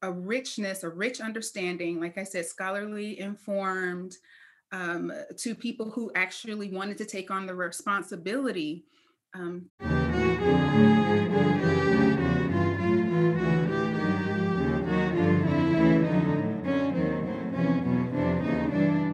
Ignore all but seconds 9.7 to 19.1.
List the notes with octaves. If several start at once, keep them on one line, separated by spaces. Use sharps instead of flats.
D#2 C#3 E3 G4
A2 E3 F#4
F2 D3 F3 G#4
A2 F#3
G#2 F3
G2 D3 F3 G#4
F#2 C#3 E3 G4
D2 C#3 F#3
E2 C#3 F3 F#4
G2 E3 F4
A2 F#3 F4
A2 E3 F4
D2 C#3 E3 F#4
A2 E3 G4
G2 D#3 F#3 G4
G#2 F3
D#2 C#3 F3
D#2 D#3 F#3 F#4
G2 D3 F3 F4
F2 D3 F3 E4
D2 C#3 E3
F2 D3 F#3 D#4
A2 F#3
F#2 D3 F#3 C#4
D#2 D#3 F#3 C4
A2 F#3 C4
E2 C3 F3 C#4
E2 B2 F#3 C#4
F2 C3 E3 D4
D#2 C#3 E3 D#4
G2 E3 D4